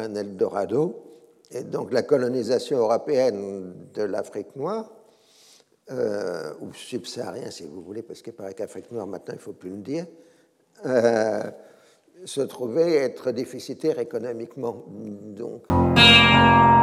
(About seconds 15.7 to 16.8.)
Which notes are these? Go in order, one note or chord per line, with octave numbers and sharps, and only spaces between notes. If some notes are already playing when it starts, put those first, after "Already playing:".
Already playing: F1 F2
F1 A#3
F1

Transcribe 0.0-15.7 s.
un Eldorado et donc la colonisation européenne de l'Afrique noire, euh, ou subsaharienne si vous voulez, parce qu'il paraît qu'Afrique noire maintenant il ne faut plus le dire, euh, se trouvait être déficitaire économiquement. Donc